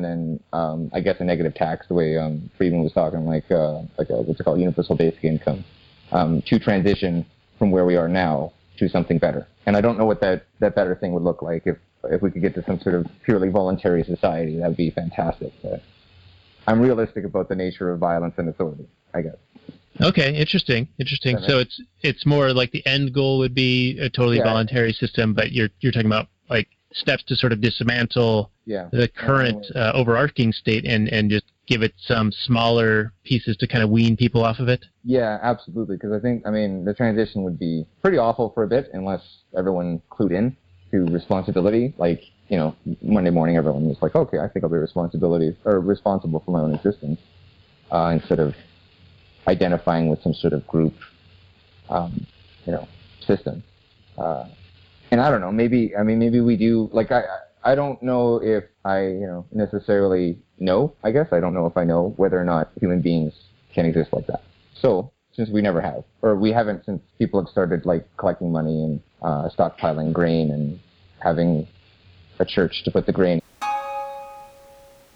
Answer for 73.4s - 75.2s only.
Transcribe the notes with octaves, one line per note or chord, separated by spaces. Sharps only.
C#5 G#5 D#6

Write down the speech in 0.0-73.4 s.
then um, I guess a negative tax, the way um, Friedman was talking, like uh, like a, what's it called, universal basic income, um, to transition from where we are now to something better. And I don't know what that that better thing would look like if if we could get to some sort of purely voluntary society. That would be fantastic. But I'm realistic about the nature of violence and authority. I guess. Okay, interesting, interesting. So it's it's more like the end goal would be a totally Yeah. voluntary system, but you're you're talking about like steps to sort of dismantle Yeah. the current uh, overarching state and and just give it some smaller pieces to kind of wean people off of it? Yeah, absolutely. Because I think, I mean, the transition would be pretty awful for a bit unless everyone clued in to responsibility. Like, you know, Monday morning, everyone was like, okay, I think I'll be responsibility or responsible for my own existence uh, instead of identifying with some sort of group, um, you know, system. Uh, and I don't know, maybe, I mean, maybe we do, like, I, I don't know if I, you know, necessarily know, I guess. I don't know if I know whether or not human beings can exist like that. So, since we never have, or we haven't since people have started, like, collecting money and uh, stockpiling grain and having a church to put the grain